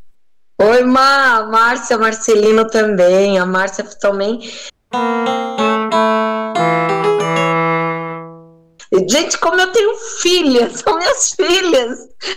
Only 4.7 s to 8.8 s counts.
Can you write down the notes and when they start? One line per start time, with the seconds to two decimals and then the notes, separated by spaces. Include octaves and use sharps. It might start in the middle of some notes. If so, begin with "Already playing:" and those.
4.93 A#3 B3
5.26 C4
5.58 A3 C#4
5.92 A3 E4
6.55 E3 F4
6.89 G4
7.04 G#4
7.20 E3 D5
7.36 C#5